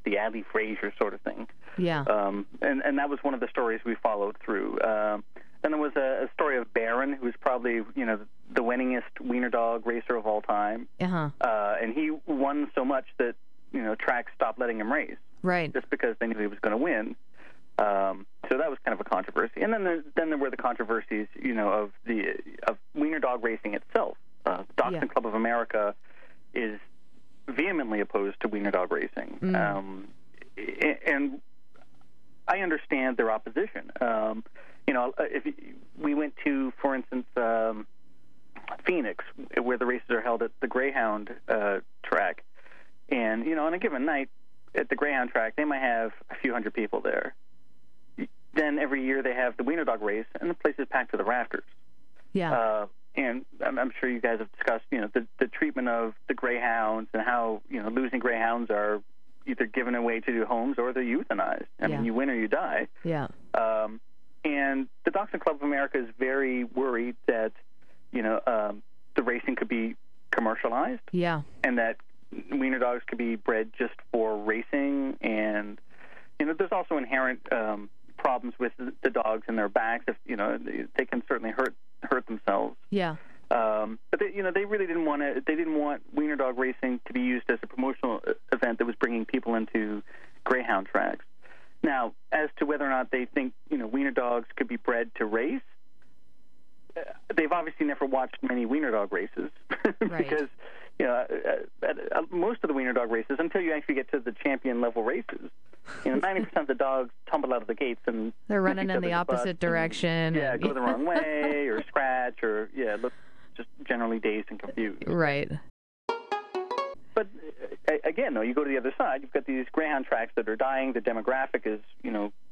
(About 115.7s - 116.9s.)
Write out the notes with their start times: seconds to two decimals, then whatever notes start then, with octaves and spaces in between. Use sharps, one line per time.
116.09 A#4
116.32 G#4
116.55 F#4
116.71 B4
116.78 C#5